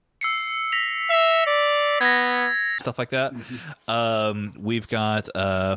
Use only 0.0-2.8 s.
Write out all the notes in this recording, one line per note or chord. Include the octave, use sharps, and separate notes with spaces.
E6 C7 C#7
A#6 B6 F7
E5
D5
B3 G#6 A#6